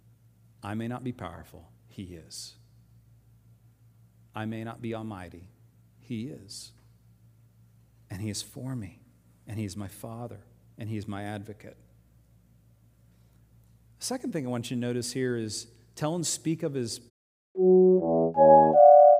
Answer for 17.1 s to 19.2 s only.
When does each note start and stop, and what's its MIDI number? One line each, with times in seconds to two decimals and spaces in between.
17.57 17.94 54
17.57 17.94 66
17.99 18.24 40
18.36 18.68 39
18.36 18.68 73
18.36 18.68 80
18.73 19.14 74
18.73 19.14 77
18.73 19.14 78